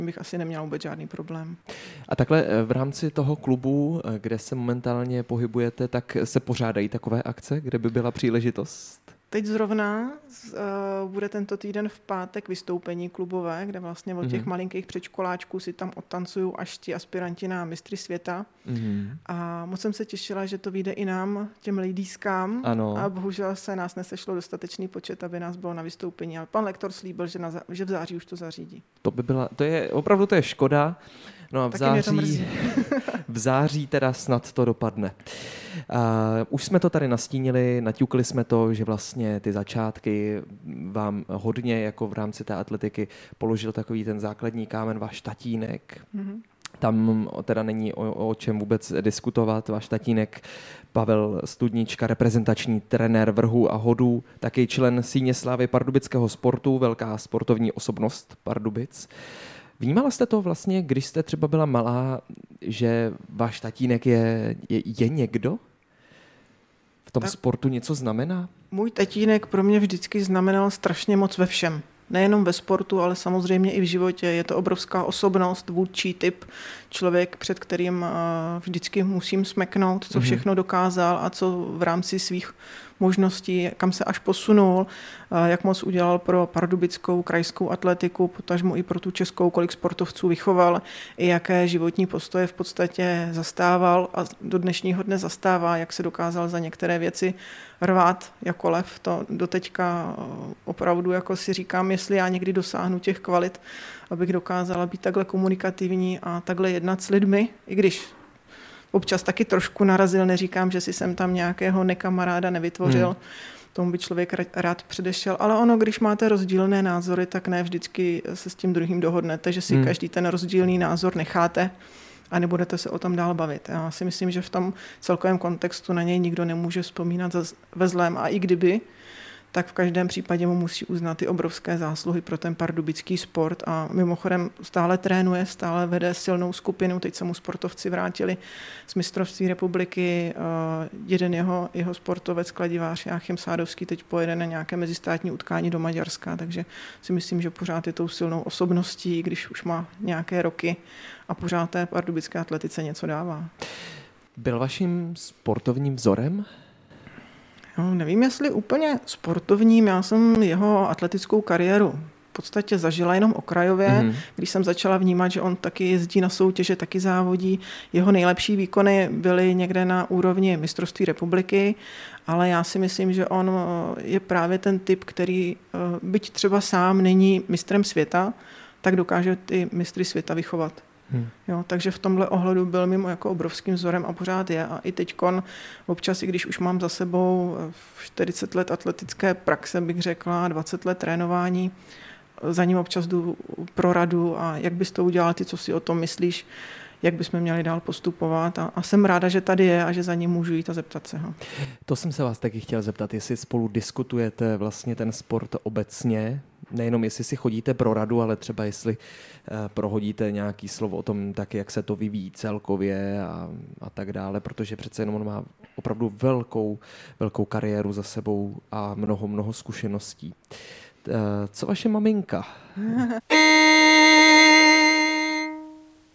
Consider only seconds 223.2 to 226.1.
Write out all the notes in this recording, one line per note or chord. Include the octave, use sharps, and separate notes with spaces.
D#4 C7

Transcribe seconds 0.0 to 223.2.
bych asi neměl vůbec žádný problém. A takhle eh, v rámci toho klubu, eh, kde se momentálně pohybujete, tak se pořádají takové akce, kde by byla příležitost? Teď zrovna uh, bude tento týden v pátek vystoupení klubové, kde vlastně od těch mm-hmm. malinkých předškoláčků si tam odtancují až ti aspiranti na mistry světa. Mm-hmm. A moc jsem se těšila, že to vyjde i nám, těm ladieskám. Ano. A bohužel se nás nesešlo dostatečný počet, aby nás bylo na vystoupení. Ale pan lektor slíbil, že, na, že v září už to zařídí. To by byla, to je, opravdu to je škoda. No a v Taky září, v září teda snad to dopadne. Uh, už jsme to tady nastínili, naťukli jsme to, že vlastně ty začátky vám hodně jako v rámci té atletiky položil takový ten základní kámen váš tatínek. Mm-hmm. Tam teda není o, o čem vůbec diskutovat. Váš tatínek Pavel Studnička, reprezentační trenér vrhu a hodů, taky člen síně slávy pardubického sportu, velká sportovní osobnost Pardubic. Vnímala jste to vlastně, když jste třeba byla malá, že váš tatínek je, je, je někdo? V tom tak sportu něco znamená? Můj tatínek pro mě vždycky znamenal strašně moc ve všem nejenom ve sportu, ale samozřejmě i v životě. Je to obrovská osobnost, vůdčí typ, člověk, před kterým eh, vždycky musím smeknout, co mhm. všechno dokázal a co v rámci svých možností, kam se až posunul, eh, jak moc udělal pro pardubickou krajskou atletiku, potažmo i pro tu českou, kolik sportovců vychoval, i jaké životní postoje v podstatě zastával a do dnešního dne zastává, jak se dokázal za některé věci rvát jako lev. To doteďka eh, opravdu jako si říkám, jestli já někdy dosáhnu těch kvalit, abych dokázala být takhle komunikativní a takhle jednat s lidmi, i když občas taky trošku narazil, neříkám, že si jsem tam nějakého nekamaráda nevytvořil, hmm. tomu by člověk rád předešel, ale ono, když máte rozdílné názory, tak ne vždycky se s tím druhým dohodnete, že si hmm. každý ten rozdílný názor necháte a nebudete se o tom dál bavit. Já si myslím, že v tom celkovém kontextu na něj nikdo nemůže vzpomínat ve zlém a i kdyby, tak v každém případě mu musí uznat ty obrovské zásluhy pro ten pardubický sport a mimochodem stále trénuje, stále vede silnou skupinu, teď se mu sportovci vrátili z mistrovství republiky, eh, jeden jeho, jeho sportovec, kladivář Jáchym Sádovský teď pojede na nějaké mezistátní utkání do Maďarska, takže si myslím, že pořád je tou silnou osobností, když už má nějaké roky a pořád té pardubické atletice něco dává. Byl vaším sportovním vzorem? No, nevím, jestli úplně sportovním, já jsem jeho atletickou kariéru podstatě zažila jenom okrajově, mm-hmm. když jsem začala vnímat, že on taky jezdí na soutěže, taky závodí. Jeho nejlepší výkony byly někde na úrovni mistrovství republiky, ale já si myslím, že on eh, je právě ten typ, který eh, byť třeba sám není mistrem světa, tak dokáže ty mistry světa vychovat. Hmm. Jo, takže v tomhle ohledu byl mimo jako obrovským vzorem a pořád je. A i teď občas, i když už mám za sebou 40 let atletické praxe, bych řekla, 20 let trénování, za ním občas jdu pro radu a jak bys to udělal, ty, co si o tom myslíš, jak bychom měli dál postupovat. A, a jsem ráda, že tady je a že za ním můžu jít a zeptat se ho. To jsem se vás taky chtěl zeptat, jestli spolu diskutujete vlastně ten sport obecně, nejenom jestli si chodíte pro radu, ale třeba jestli uh, prohodíte nějaký slovo o tom, tak jak se to vyvíjí celkově a, a tak dále, protože přece jenom on má opravdu velkou, velkou kariéru za sebou a mnoho, mnoho zkušeností. Eh, co vaše maminka?